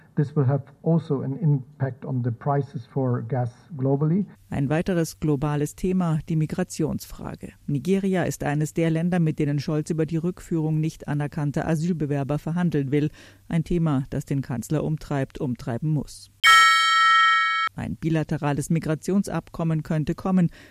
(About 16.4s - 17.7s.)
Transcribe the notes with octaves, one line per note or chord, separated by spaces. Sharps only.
E6 G#6 A#6 C#7 G7